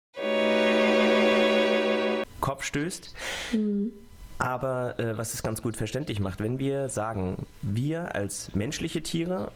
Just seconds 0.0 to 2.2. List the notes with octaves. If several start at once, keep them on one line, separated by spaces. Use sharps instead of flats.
A3 D#4 F#4 G4 B4 C#5